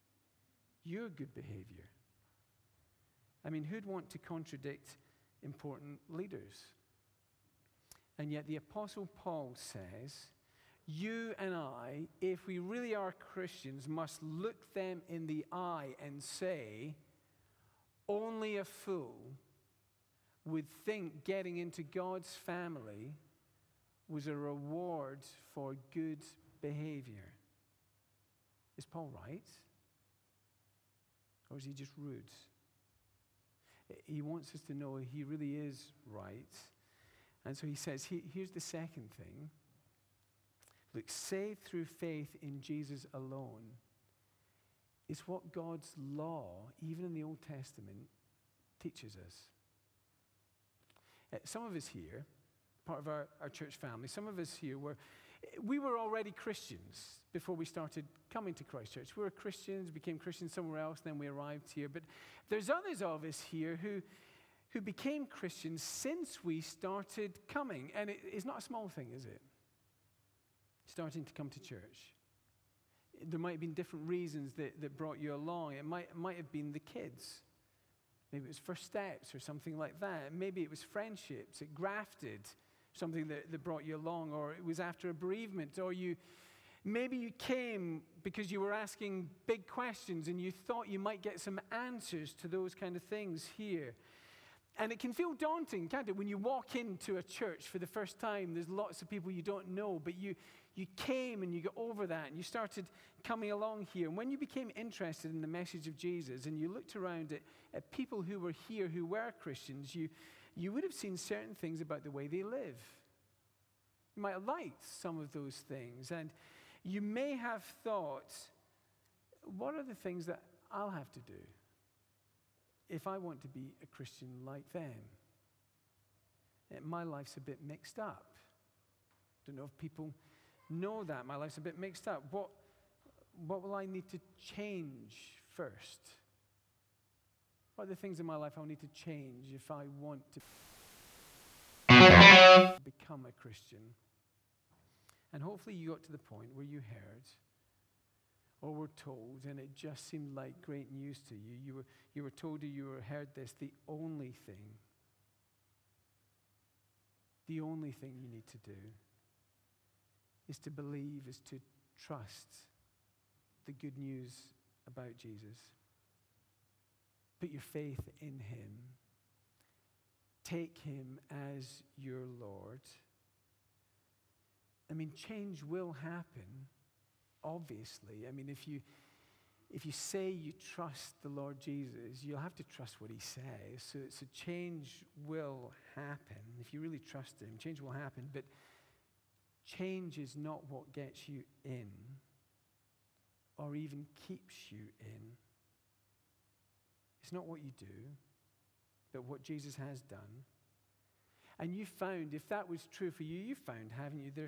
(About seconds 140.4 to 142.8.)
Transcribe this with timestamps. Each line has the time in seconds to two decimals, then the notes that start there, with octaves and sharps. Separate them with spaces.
141.90 B2
142.00 F#3
142.10 F2
142.20 G3
142.30 F#3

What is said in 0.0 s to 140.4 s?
Your good behavior. I mean, who'd want to contradict important leaders? And yet the Apostle Paul says, you and I, if we really are Christians, must look them in the eye and say, only a fool would think getting into God's family was a reward for good behavior. Is Paul right? Or is he just rude? He wants us to know he really is right. And so he says, here's the second thing Look, saved through faith in Jesus alone is what God's law, even in the Old Testament, teaches us. Uh, some of us here, part of our, our church family, some of us here were, we were already Christians before we started coming to Christ Church. We were Christians, became Christians somewhere else, then we arrived here. But there's others of us here who, who became Christians since we started coming. And it, it's not a small thing, is it? Starting to come to church. There might have been different reasons that, that brought you along. It might, might have been the kids. Maybe it was first steps or something like that. Maybe it was friendships. It grafted something that, that brought you along, or it was after a bereavement, or you maybe you came because you were asking big questions and you thought you might get some answers to those kind of things here. And it can feel daunting, can't it? When you walk into a church for the first time, there's lots of people you don't know, but you, you came and you got over that and you started coming along here. And when you became interested in the message of Jesus and you looked around at, at people who were here who were Christians, you, you would have seen certain things about the way they live. You might have liked some of those things. And you may have thought, what are the things that I'll have to do? If I want to be a Christian like them. Eh, my life's a bit mixed up. Don't know if people know that. My life's a bit mixed up. What, what will I need to change first? What are the things in my life I'll need to change if I want to